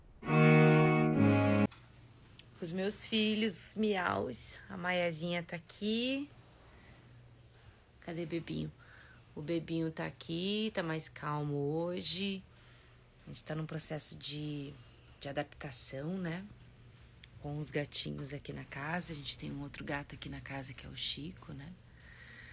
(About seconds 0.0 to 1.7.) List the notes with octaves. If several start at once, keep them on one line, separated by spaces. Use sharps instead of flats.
D#3 A#3 F#4
G#2 G#3 C#4